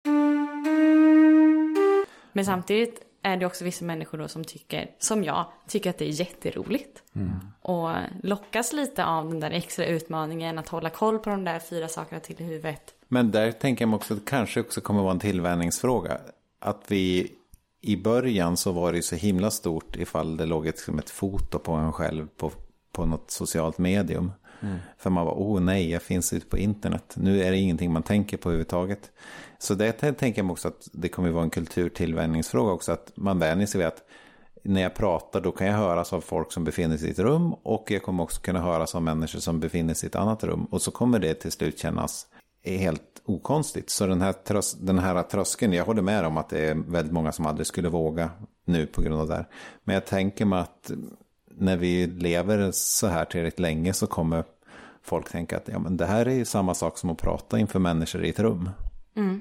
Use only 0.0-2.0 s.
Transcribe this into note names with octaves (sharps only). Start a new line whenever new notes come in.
D4
D#4
G4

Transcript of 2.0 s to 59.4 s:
Men samtidigt är det också vissa människor då som tycker, som jag, tycker att det är jätteroligt. Mm. Och lockas lite av den där extra utmaningen att hålla koll på de där fyra sakerna till i huvudet. Men där tänker jag också att det kanske också kommer vara en tillvänjningsfråga. Att vi i början så var det så himla stort ifall det låg ett, ett foto på en själv på, på något socialt medium. Mm. För man var, oh nej, jag finns ute på internet. Nu är det ingenting man tänker på överhuvudtaget. Så det tänker jag också att det kommer vara en kulturtillvänjningsfråga också. Att man vänjer sig vid att när jag pratar då kan jag höras av folk som befinner sig i ett rum. Och jag kommer också kunna höras av människor som befinner sig i ett annat rum. Och så kommer det till slut kännas helt okonstigt. Så den här, trös den här tröskeln, jag håller med om att det är väldigt många som aldrig skulle våga nu på grund av det här. Men jag tänker mig att när vi lever så här tillräckligt länge så kommer folk tänka att ja, men det här är samma sak som att prata inför människor i ett rum. Mm.